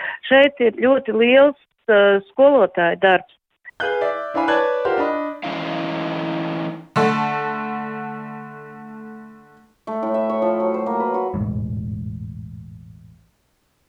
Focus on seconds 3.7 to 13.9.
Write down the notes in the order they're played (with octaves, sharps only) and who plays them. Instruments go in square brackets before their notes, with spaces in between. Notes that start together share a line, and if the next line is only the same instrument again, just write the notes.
[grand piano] G#4 B4 F5 F#6 G6
D5 E5
D4 E4 C5 F5 G#5 B5
B4 C#5 D5 A5 F#6 G#6
F4 G4 A#4 C5 F5 F#5
D4 D#5 B5
[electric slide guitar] E3 C#4 D#4 E4 F5
[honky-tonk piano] D3 A3 A5
[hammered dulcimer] A3
A2
E5
C#5
F3
F#3
C5
A#3
B4
F#4
[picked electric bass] E1 A1 G#2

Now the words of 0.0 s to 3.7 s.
Šeit ir ļoti liels uh, skolotāja darbs,